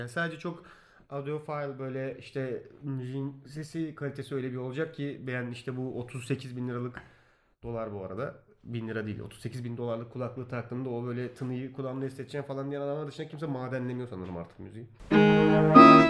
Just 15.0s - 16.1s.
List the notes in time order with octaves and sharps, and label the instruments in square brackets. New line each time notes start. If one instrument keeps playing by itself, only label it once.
[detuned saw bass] D#3 [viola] G#3
[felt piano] A#3 C#4 F4 [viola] E4 E5 [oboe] D#6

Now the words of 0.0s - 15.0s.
Yani sadece çok audiophile böyle işte müziğin sesi kalitesi öyle bir olacak ki ben işte bu 38 bin liralık dolar bu arada. Bin lira değil. 38 bin dolarlık kulaklığı taktığımda o böyle tınıyı kulağımda hissedeceğim falan diyen adamlar dışında kimse madenlemiyor sanırım artık müziği.